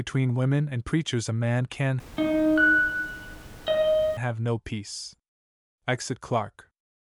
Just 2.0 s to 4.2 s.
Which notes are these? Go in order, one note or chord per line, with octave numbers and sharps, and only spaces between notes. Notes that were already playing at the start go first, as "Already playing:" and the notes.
D#4
F#6
D#5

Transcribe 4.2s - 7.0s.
have no peace. Exit Clark.